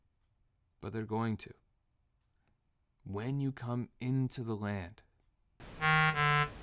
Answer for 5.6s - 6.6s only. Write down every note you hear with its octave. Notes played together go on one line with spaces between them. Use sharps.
D#3
D3